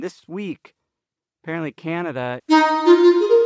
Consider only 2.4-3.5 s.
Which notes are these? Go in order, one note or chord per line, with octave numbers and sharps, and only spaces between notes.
D#4
F4
F4
G#4
A#4